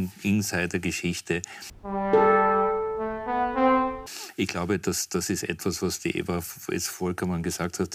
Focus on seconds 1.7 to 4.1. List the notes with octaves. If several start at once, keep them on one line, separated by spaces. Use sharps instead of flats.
G3
A4
A3
B3
C4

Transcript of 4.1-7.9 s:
Ich glaube, das, das ist etwas, was die Eva jetzt vollkommen gesagt hat.